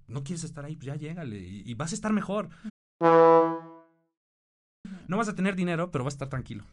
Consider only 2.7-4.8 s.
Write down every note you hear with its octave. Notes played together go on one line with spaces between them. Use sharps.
E3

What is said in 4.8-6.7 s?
No vas a tener dinero, pero vas a estar tranquilo.